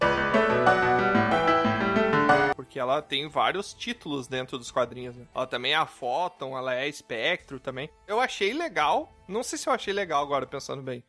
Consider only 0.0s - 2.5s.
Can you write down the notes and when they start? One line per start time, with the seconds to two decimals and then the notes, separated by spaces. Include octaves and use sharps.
0.01 C#2 B4 D5
0.17 C#2
0.34 A3 C#5 E5
0.50 B2
0.66 F#3 D5 F#5
0.82 B2
0.98 G3
1.15 A2
1.31 E3 E5 G5
1.48 E4
1.64 A2
1.80 G3
1.96 A3
2.13 D3
2.29 C#3 D5 F#5